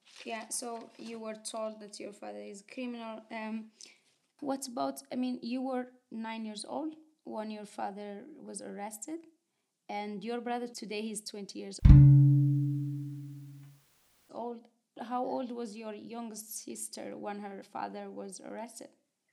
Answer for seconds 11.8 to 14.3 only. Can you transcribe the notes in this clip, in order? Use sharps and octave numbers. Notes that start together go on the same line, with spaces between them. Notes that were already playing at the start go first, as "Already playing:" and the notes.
C#3 D4